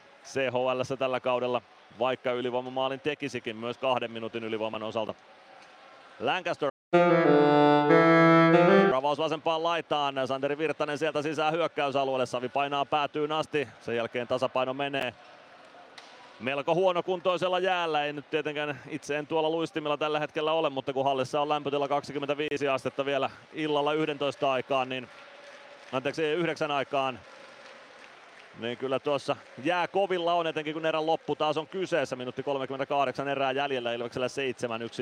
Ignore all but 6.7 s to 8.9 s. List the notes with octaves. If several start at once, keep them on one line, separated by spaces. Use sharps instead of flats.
F3
E3
D3
E3
F3
G3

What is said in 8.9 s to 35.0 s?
avaus vasempaan laitaan. Santeri Virtanen sieltä sisään hyökkäysalueelle. Savi painaa päätyyn asti. Sen jälkeen tasapaino menee melko huonokuntoisella jäällä. Ei nyt tietenkään itse en tuolla luistimilla tällä hetkellä ole, mutta kun hallissa on lämpötila 25 astetta vielä illalla 11 aikaan, niin anteeksi 9 aikaan, niin kyllä tuossa jää kovilla on, etenkin kun erän loppu taas on kyseessä. Minuutti 38 erää jäljellä Ilveksellä 7-1